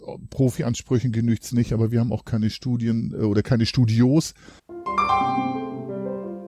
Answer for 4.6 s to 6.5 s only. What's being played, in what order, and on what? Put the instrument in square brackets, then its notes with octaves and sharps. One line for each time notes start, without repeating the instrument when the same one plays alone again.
[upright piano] F4
[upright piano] G3 [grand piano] C6
[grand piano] D6
[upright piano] G2
[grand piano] G5 C6
[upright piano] C3
C4
A3
C3
G3
C5
F4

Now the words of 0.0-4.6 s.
Profi-Ansprüchen genügt's nicht, aber wir haben auch keine Studien äh, oder keine Studios,